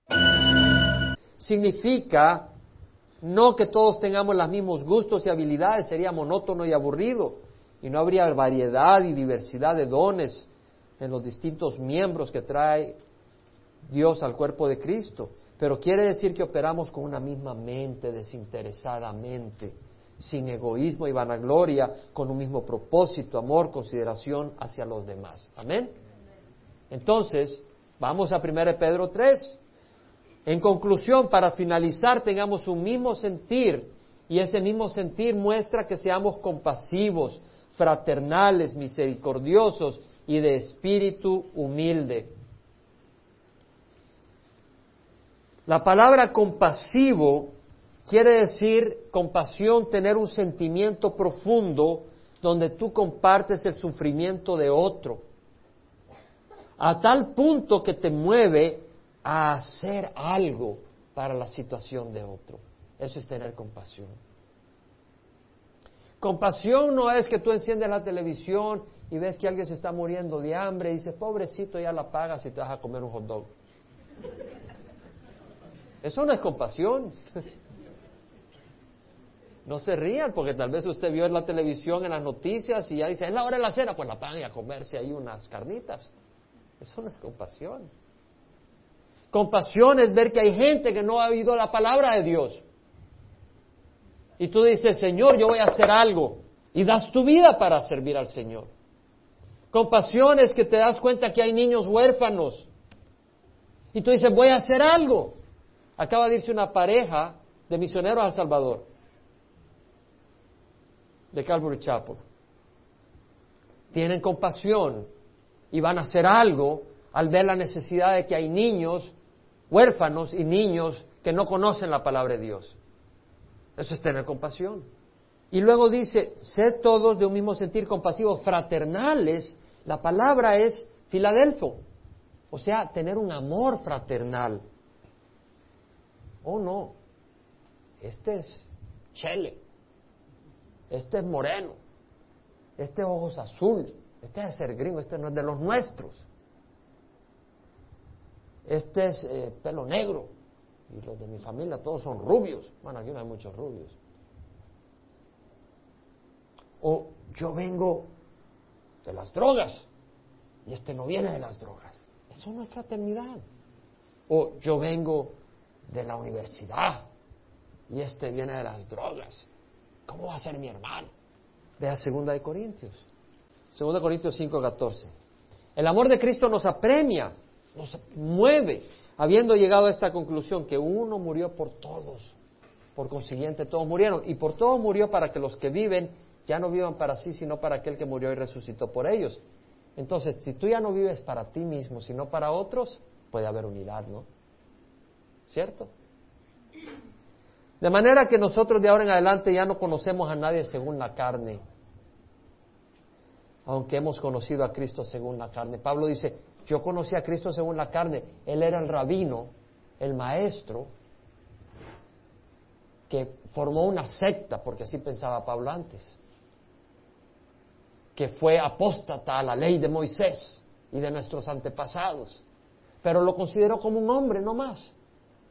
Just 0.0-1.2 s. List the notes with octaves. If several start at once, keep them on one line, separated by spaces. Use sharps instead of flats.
C2 F2 E4 F#6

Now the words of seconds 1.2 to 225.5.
Significa no que todos tengamos los mismos gustos y habilidades, sería monótono y aburrido, y no habría variedad y diversidad de dones en los distintos miembros que trae Dios al cuerpo de Cristo. Pero quiere decir que operamos con una misma mente, desinteresadamente, sin egoísmo y vanagloria, con un mismo propósito, amor, consideración hacia los demás. Amén. Entonces, vamos a 1 Pedro 3. En conclusión, para finalizar, tengamos un mismo sentir y ese mismo sentir muestra que seamos compasivos, fraternales, misericordiosos y de espíritu humilde. La palabra compasivo quiere decir compasión, tener un sentimiento profundo donde tú compartes el sufrimiento de otro a tal punto que te mueve a hacer algo para la situación de otro. Eso es tener compasión. Compasión no es que tú enciendes la televisión y ves que alguien se está muriendo de hambre y dices, pobrecito, ya la pagas y te vas a comer un hot dog. Eso no es compasión. No se rían porque tal vez usted vio en la televisión, en las noticias y ya dice, es la hora de la cena, pues la pagan y a comerse ahí unas carnitas. Eso no es compasión. Compasión es ver que hay gente que no ha oído la palabra de Dios. Y tú dices, Señor, yo voy a hacer algo. Y das tu vida para servir al Señor. Compasión es que te das cuenta que hay niños huérfanos. Y tú dices, voy a hacer algo. Acaba de irse una pareja de misioneros a El Salvador, de Calvary Chapel. Tienen compasión y van a hacer algo al ver la necesidad de que hay niños huérfanos y niños que no conocen la palabra de Dios. Eso es tener compasión. Y luego dice, sed todos de un mismo sentir compasivo, fraternales. La palabra es Filadelfo, o sea, tener un amor fraternal. Oh, no, este es Chele, este es moreno, este es ojos azul, este es ser gringo, este no es de los nuestros. Este es eh, pelo negro, y los de mi familia todos son rubios. Bueno, aquí no hay muchos rubios. O yo vengo de las drogas y este no viene de las drogas. Eso no es fraternidad. O yo vengo de la universidad y este viene de las drogas. ¿Cómo va a ser mi hermano? Vea segunda de Corintios. Segunda de Corintios 5:14. El amor de Cristo nos apremia, nos mueve, habiendo llegado a esta conclusión que uno murió por todos, por consiguiente todos murieron, y por todos murió para que los que viven ya no vivan para sí, sino para aquel que murió y resucitó por ellos. Entonces, si tú ya no vives para ti mismo, sino para otros, puede haber unidad, ¿no? ¿Cierto? De manera que nosotros de ahora en adelante ya no conocemos a nadie según la carne, aunque hemos conocido a Cristo según la carne. Pablo dice, yo conocí a Cristo según la carne, Él era el rabino, el maestro, que formó una secta, porque así pensaba Pablo antes que fue apóstata a la ley de Moisés y de nuestros antepasados, pero lo consideró como un hombre, no más.